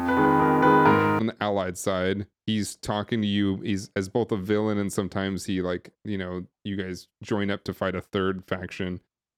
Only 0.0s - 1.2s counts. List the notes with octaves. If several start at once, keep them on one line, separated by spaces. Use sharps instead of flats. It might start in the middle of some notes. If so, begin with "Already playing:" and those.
Already playing: F2
B4
D#3 G#3
B4
F2 A#4
D#3 G#3 B4
G#2 A#4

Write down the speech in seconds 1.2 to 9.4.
on the allied side he's talking to you he's as both a villain and sometimes he like you know you guys join up to fight a third faction